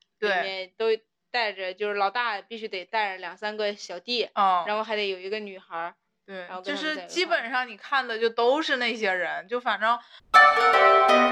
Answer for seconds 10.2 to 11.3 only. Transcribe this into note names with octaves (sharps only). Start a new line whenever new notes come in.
D5 F#5 D6 E6
A#4 F#5
G4 C5 D5 E5
B3 F#4 D#5 F5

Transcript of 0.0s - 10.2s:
里对面都带着，就是老大必须得带着两三个小弟，嗯，然后还得有一个女孩。对，就是基本上你看的就都是那些人，就反正